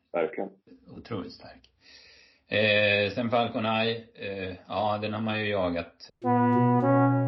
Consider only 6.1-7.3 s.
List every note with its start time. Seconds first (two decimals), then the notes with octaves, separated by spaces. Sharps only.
6.24 A#2 B3
6.54 B2
6.82 B2 C#4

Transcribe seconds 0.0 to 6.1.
Verkligen. Otroligt stark. Eh, sen Falcon Eye, eh, ja den har man ju jagat